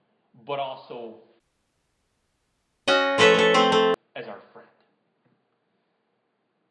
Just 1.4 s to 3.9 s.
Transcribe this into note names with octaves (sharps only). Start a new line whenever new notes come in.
C#4 F#4 D#5
F3 A3 A4 B4 C#5 E5
A3 A4
A3 C4 C5
A3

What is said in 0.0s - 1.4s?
but also